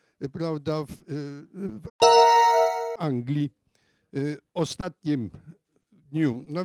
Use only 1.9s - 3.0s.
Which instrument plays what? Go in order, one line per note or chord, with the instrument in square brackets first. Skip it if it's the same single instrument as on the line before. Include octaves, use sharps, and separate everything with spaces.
[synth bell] A#4 E5 F#5 [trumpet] A#5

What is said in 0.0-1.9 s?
e, prawda, w, e, w